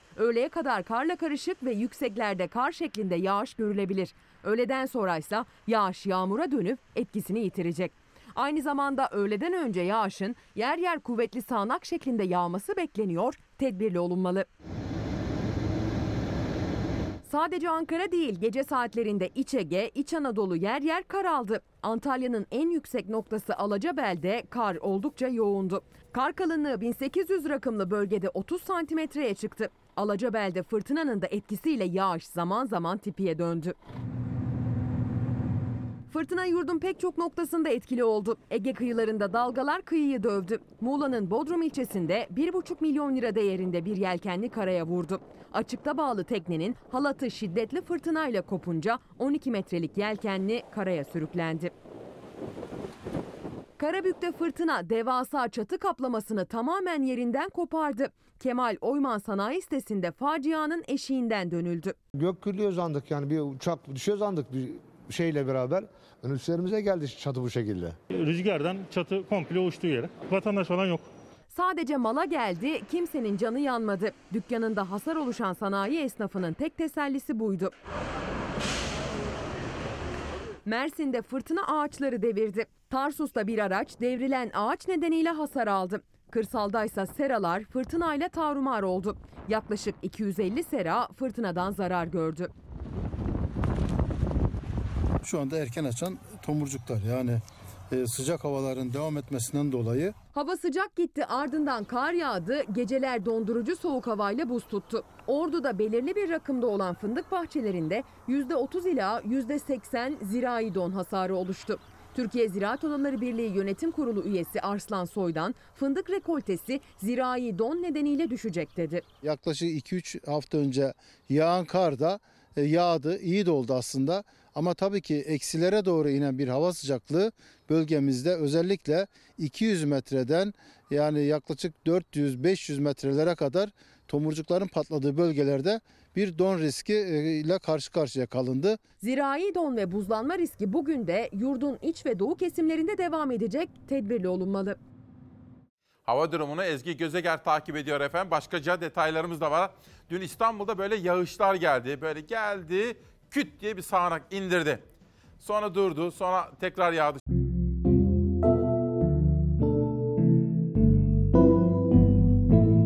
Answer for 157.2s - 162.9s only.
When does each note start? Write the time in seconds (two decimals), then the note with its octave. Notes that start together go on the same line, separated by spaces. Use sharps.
157.26 C2 C3 F3
157.85 E2 C3 G3 C4 F4
158.43 B2 B3 F4 A4 E5
159.01 D2 D3 F3
159.59 B2 A3 D4 A4
160.17 C3 E3 A3
160.75 G1 G2 D3 A3
161.33 G2 F3 C4 E4 B4
161.92 G1 G2 E3 B3
162.50 A2 E3 A3 E4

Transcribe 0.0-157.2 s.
Öğleye kadar karla karışık ve yükseklerde kar şeklinde yağış görülebilir. Öğleden sonra ise yağış yağmura dönüp etkisini yitirecek. Aynı zamanda öğleden önce yağışın yer yer kuvvetli sağanak şeklinde yağması bekleniyor, tedbirli olunmalı. Sadece Ankara değil gece saatlerinde İç Ege, İç Anadolu yer yer kar aldı. Antalya'nın en yüksek noktası Alacabel'de kar oldukça yoğundu. Kar kalınlığı 1800 rakımlı bölgede 30 santimetreye çıktı. Alacabel'de fırtınanın da etkisiyle yağış zaman zaman tipiye döndü. Fırtına yurdun pek çok noktasında etkili oldu. Ege kıyılarında dalgalar kıyıyı dövdü. Muğla'nın Bodrum ilçesinde 1,5 milyon lira değerinde bir yelkenli karaya vurdu. Açıkta bağlı teknenin halatı şiddetli fırtınayla kopunca 12 metrelik yelkenli karaya sürüklendi. Karabük'te fırtına devasa çatı kaplamasını tamamen yerinden kopardı. Kemal Oyman Sanayi sitesinde facianın eşiğinden dönüldü. Gök gürlüyor zandık yani bir uçak düşüyor zandık bir şeyle beraber. Önümüzlerimize geldi çatı bu şekilde. Rüzgardan çatı komple uçtuğu yere. Vatandaş falan yok. Sadece mala geldi, kimsenin canı yanmadı. Dükkanında hasar oluşan sanayi esnafının tek tesellisi buydu. Mersin'de fırtına ağaçları devirdi. Tarsus'ta bir araç devrilen ağaç nedeniyle hasar aldı. Kırsaldaysa seralar fırtınayla tarumar oldu. Yaklaşık 250 sera fırtınadan zarar gördü. Şu anda erken açan tomurcuklar yani e, sıcak havaların devam etmesinden dolayı Hava sıcak gitti ardından kar yağdı, geceler dondurucu soğuk havayla buz tuttu. Ordu'da belirli bir rakımda olan fındık bahçelerinde %30 ila %80 zirai don hasarı oluştu. Türkiye Ziraat Odaları Birliği Yönetim Kurulu üyesi Arslan Soydan, fındık rekoltesi zirai don nedeniyle düşecek dedi. yaklaşık 2-3 hafta önce yağan kar da e, yağdı, iyi de oldu aslında. Ama tabii ki eksilere doğru inen bir hava sıcaklığı bölgemizde özellikle 200 metreden yani yaklaşık 400-500 metrelere kadar tomurcukların patladığı bölgelerde bir don riski e, ile karşı karşıya kalındı. Zirai don ve buzlanma riski bugün de yurdun iç ve doğu kesimlerinde devam edecek, tedbirli olunmalı. Hava durumunu Ezgi Gözeger takip ediyor efendim. Başkaca detaylarımız da var. Dün İstanbul'da böyle yağışlar geldi. Böyle geldi, küt diye bir sağanak indirdi. Sonra durdu, sonra tekrar yağdı.